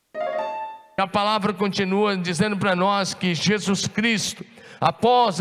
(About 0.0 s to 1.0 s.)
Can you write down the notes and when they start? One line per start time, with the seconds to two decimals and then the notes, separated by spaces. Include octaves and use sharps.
0.14 D#5
0.20 F5
0.26 C#5
0.32 D#5
0.38 A5